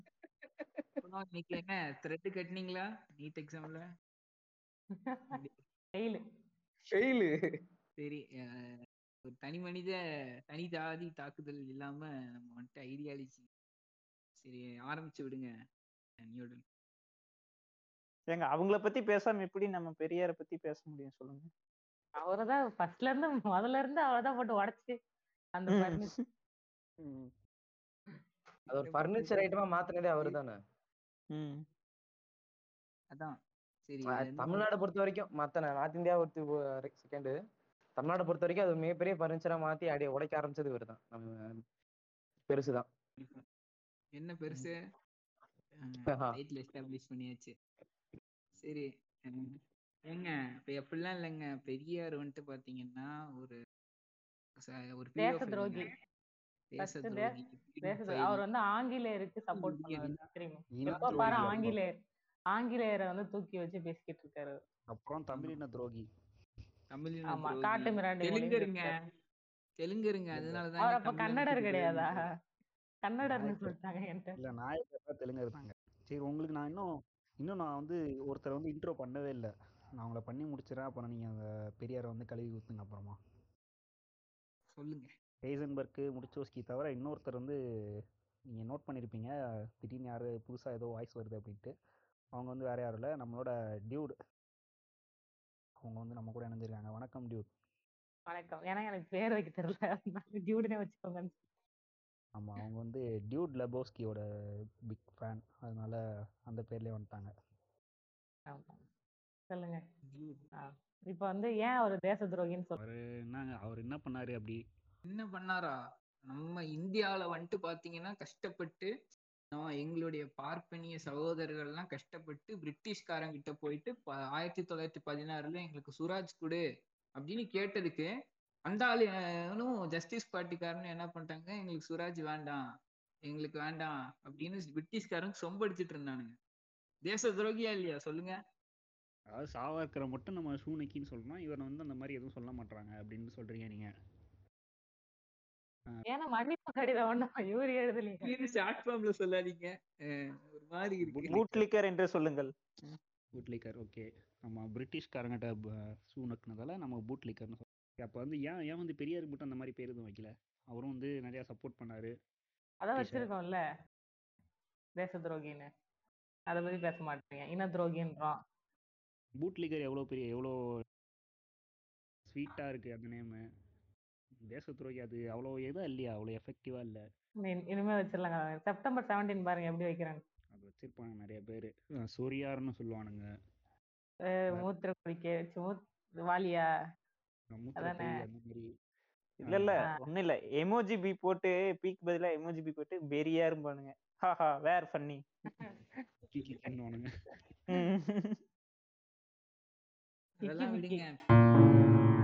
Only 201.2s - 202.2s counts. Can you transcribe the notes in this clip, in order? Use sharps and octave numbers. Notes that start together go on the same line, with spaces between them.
A#2
A2 C#3